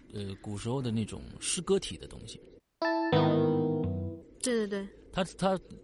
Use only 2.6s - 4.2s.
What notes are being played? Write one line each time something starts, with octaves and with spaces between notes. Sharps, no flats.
E4 A5
A1 G#2 D#3 B3 C4 E4
F#2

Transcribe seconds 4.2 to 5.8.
对对对，他他